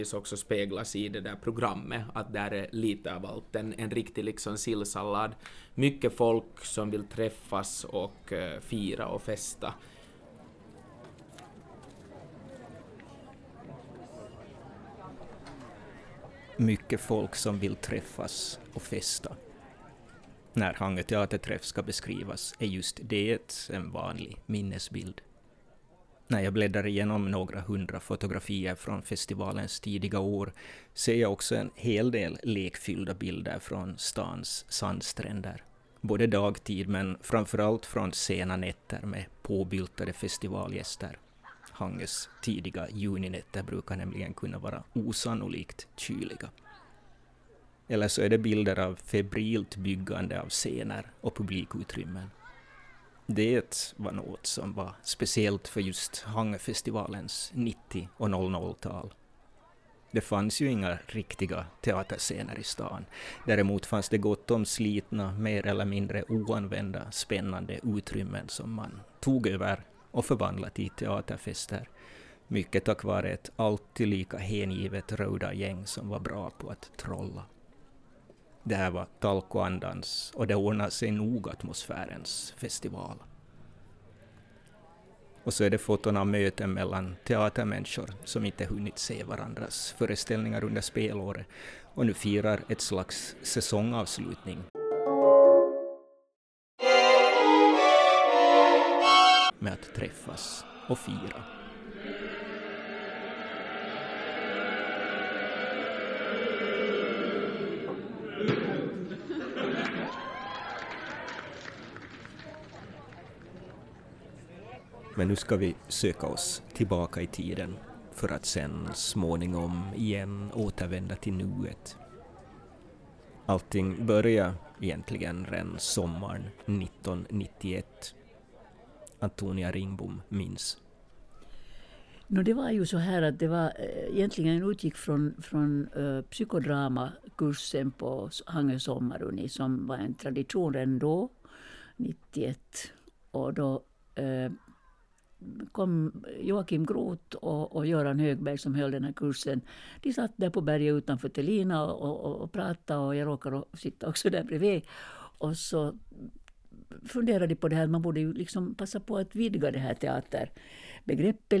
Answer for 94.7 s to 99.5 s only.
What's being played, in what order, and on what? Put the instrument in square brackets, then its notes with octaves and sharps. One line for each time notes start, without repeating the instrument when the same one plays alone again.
[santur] A4
F5
C#4
G#3
F4
[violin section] B3 G4 C5 D#5 F6 C7
D#4 G#4 A#4 B4
F#4 C#5 D5 E5 F#5 D6
D4 F4 B4 C#5 E5 A#5
F#5 C#6 E6 F6 G6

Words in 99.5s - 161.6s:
med att träffas och fira. Men nu ska vi söka oss tillbaka i tiden för att sen småningom igen återvända till nuet. Allting började egentligen redan sommaren 1991. Antonia Ringbom minns. No, det var ju så här att det var eh, egentligen utgick från, från uh, psykodramakursen på Hangö sommaruni som var en tradition redan då, 91. Och då uh, kom Joakim Groth och, och Göran Högberg som höll den här kursen. De satt där på berget utanför Telina och, och, och pratade och jag råkade sitta också där bredvid. Och så funderade på det här, man borde ju liksom passa på att vidga det här teaterbegreppet